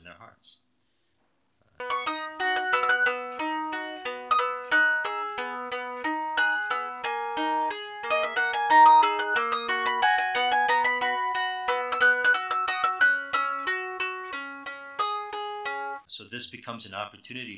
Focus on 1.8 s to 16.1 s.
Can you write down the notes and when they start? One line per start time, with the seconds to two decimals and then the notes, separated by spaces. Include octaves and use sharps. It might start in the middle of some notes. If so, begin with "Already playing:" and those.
Already playing: B3
1.90 C#6
2.06 D#4 D#6
2.40 F#4
2.56 F#6
2.73 B3 E6
2.83 E6
2.89 F#6
3.06 B3 E6
3.39 D#4
3.73 F#4
4.05 B3
4.31 D#6
4.39 B3 E6
4.72 D#4 F#6
5.05 G#4 E6
5.38 B3
5.72 B3
6.04 D#4
6.37 G#4 F#6
6.70 B3 E6
7.04 A#3 G#5
7.37 D#4
7.71 G#4
8.03 A#3
8.10 D#5
8.23 E5
8.36 A#3 F#5
8.53 G#5
8.70 D#4 A#5
8.86 D#6
9.03 G#4 E6
9.19 F#6
9.36 A#3 E6
9.52 D#6
9.69 F#4 C#6
9.86 B5
10.02 F#4 G#5
10.18 G#5
10.35 B3 F#5
10.52 G#5
10.68 B3 A#5
10.84 B5
11.01 F#4 B5
11.35 F#4
11.68 B3 E6
11.92 E6
12.01 B3 F#6
12.25 F#6
12.34 F#4 E6
12.51 E6
12.68 F#4 D#6
12.84 E6
13.01 C#4 F#6
13.33 C#4 E6
13.67 F#4
14.00 F#4
14.33 C#4
14.66 C#4
14.99 G#4 D#6
15.33 G#4
15.66 C#4